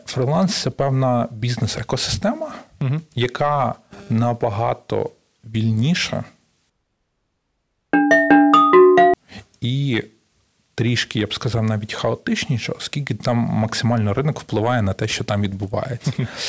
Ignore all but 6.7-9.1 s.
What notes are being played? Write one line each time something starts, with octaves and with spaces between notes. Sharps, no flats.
D4
E5
D4
D#6
F#4
F5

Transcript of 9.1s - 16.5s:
і трішки, я б сказав, навіть хаотичніше, оскільки там максимально ринок впливає на те, що там відбувається.